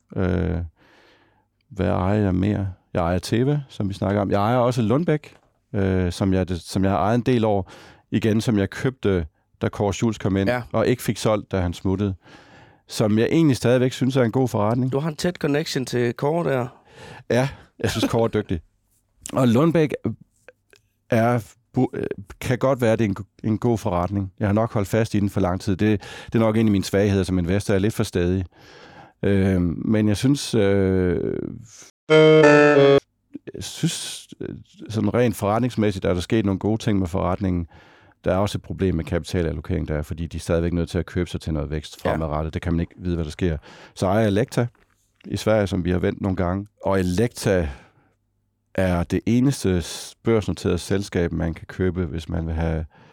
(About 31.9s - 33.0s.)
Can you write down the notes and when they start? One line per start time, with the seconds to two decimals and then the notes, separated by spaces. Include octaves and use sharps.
32.10 D#3
32.43 D3
32.76 C#3